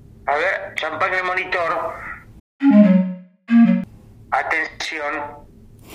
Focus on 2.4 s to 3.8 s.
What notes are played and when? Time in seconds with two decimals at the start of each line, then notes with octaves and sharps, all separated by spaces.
2.61 C#4
2.72 G#3
2.83 F#3
3.49 A#3
3.66 F#3